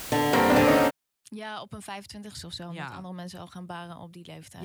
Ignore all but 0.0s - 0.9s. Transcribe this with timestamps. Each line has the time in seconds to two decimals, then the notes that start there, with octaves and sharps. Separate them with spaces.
0.12 D3
0.33 G2 A#3 C4
0.50 C4 D4
0.56 D3
0.67 C#4 D#4